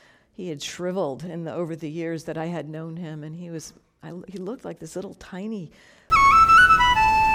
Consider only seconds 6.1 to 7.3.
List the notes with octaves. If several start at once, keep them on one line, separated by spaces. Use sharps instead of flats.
E6
C#6
E6
E6
F#6
E6
B5
A5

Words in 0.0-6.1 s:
he had shriveled in the, over the years that I had known him, and he was I, he looked like this little tiny